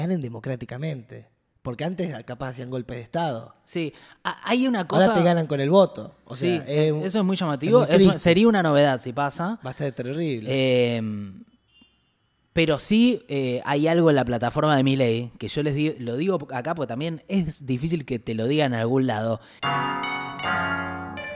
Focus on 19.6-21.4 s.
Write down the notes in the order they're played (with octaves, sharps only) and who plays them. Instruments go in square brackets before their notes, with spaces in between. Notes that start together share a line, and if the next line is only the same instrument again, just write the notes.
[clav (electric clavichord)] C#3 F#3 B3 F5
F#5
F#5
F#2 F3 G#3 C#4 F5
D5